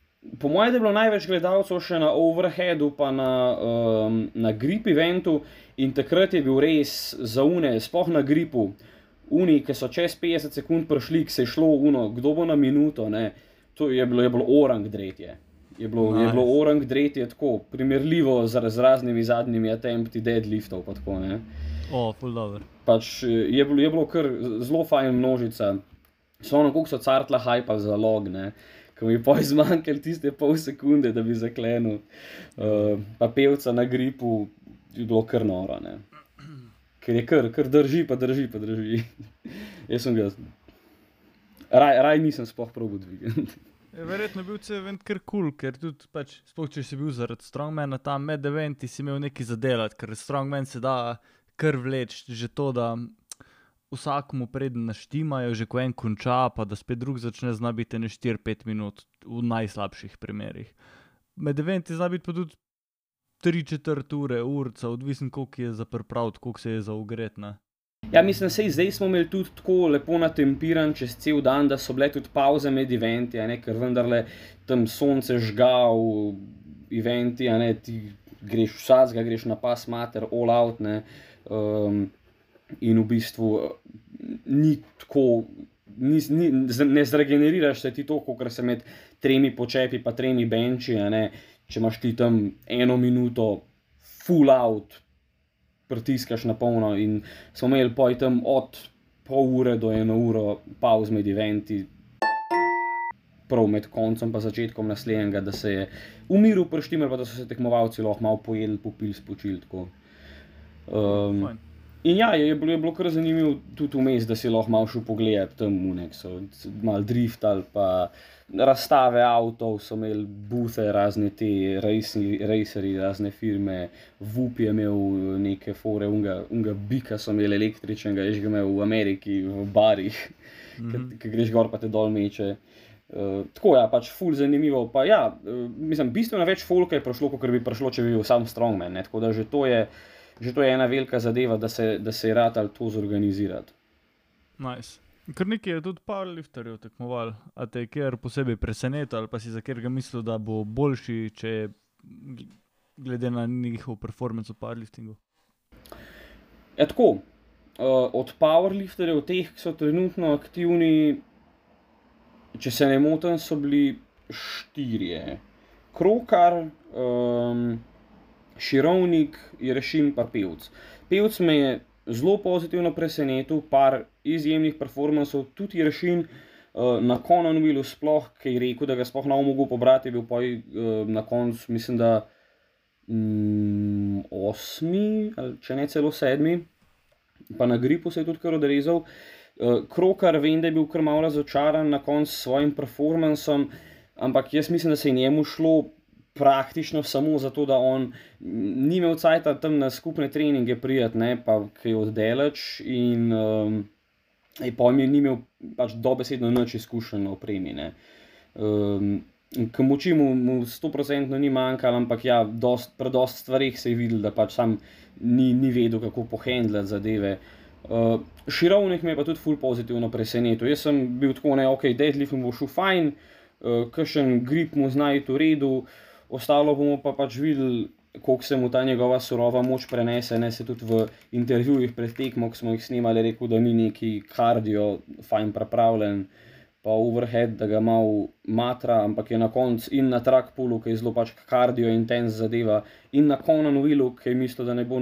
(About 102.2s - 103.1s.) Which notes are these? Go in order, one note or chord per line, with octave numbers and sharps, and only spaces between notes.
A5
F4 A#5 B6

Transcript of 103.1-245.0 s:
prav med koncem in začetkom naslednjega, da se je umiril, prštimer, pa da so se tekmovalci lahko malo pojedli, popili, spočili. Um, in ja, je, bilo, je bilo kar zanimivo tudi vmes, da si lahko malo šel pogledat tam v nek, so malo drift ali pa razstave avtov, so imeli bute, razne te racerji, razne firme, VUP je imel neke fore, unga, unga bika so imeli električnega, je že imel v Ameriki, v barih, mm -hmm. ki greš gor pa te dol meče. Uh, tako je, ja, pač ful zanimivo. Pa, ja, uh, mislim, bistveno več folka je prišlo, kot bi prišlo, če bi bil sam strongman. Ne? Tako da že to, je, že to je ena velika zadeva, da se, da se je rad ali to zorganizirati. Nice. Ker nekaj je tudi powerlifterjev tekmoval, a te je kjer posebej presenetil, ali pa si za katerega mislil, da bo boljši, če glede na njihov performance v powerliftingu. Je ja, tako. Uh, od powerlifterjev, teh, ki so trenutno aktivni, če se ne motim, so bili štirje. Krokar, um, Širovnik, Jerešim pa Pevc. Pevc me je zelo pozitivno presenetil, par izjemnih performancev, tudi Rešin uh, na koncu bil sploh, ki je rekel, da ga sploh ne bo mogel pobrati, bil pa uh, na koncu, mislim, da mm, osmi, če ne celo sedmi, pa na gripu se je tudi kar odrezal. Uh, Krokar, vem, da je bil kar malo razočaran na koncu s svojim performancem, ampak jaz mislim, da se je njemu šlo praktično samo zato, da on ni imel cajta tam na skupne treninge prijeti, ne pa kaj oddelač in um, pa mi ni imel pač dobesedno noč izkušen na opremi. Um, K moči mu, 100% ni manjkalo, ampak ja, dost, predost stvarih se je videl, da pač sam ni, ni vedel, kako pohendlati zadeve. Uh, Širovnik me je pa tudi ful pozitivno presenetil. Jaz sem bil tako, ne, ok, deadlift mu bo šel fajn, uh, kakšen grip mu znaj v redu, uh, ostalo bomo pa pač videli, koliko se mu ta njegova surova moč prenese. Ne se tudi v intervjujih pred tekmo, ki smo jih snimali, rekel, da ni neki kardio, fajn pripravljen, pa overhead, da ga malo matra, ampak je na koncu in na trackpulu, ki je zelo pač kardio intens zadeva, in na Conan Willu, ki je mislil, da ne bo